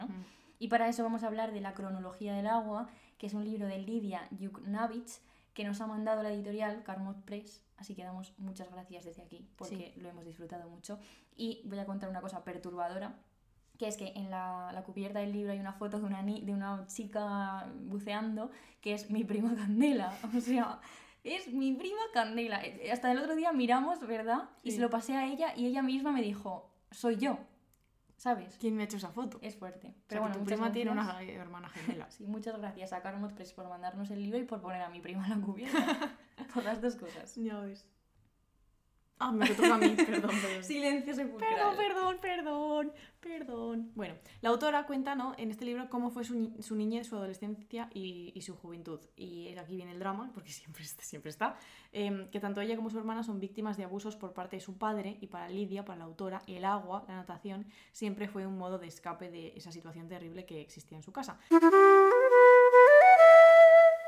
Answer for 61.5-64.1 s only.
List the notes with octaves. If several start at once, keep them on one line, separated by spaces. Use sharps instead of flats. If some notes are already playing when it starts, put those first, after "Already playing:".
E4
E4
G4
B4
C5
B4
B4
D5
F#5
E5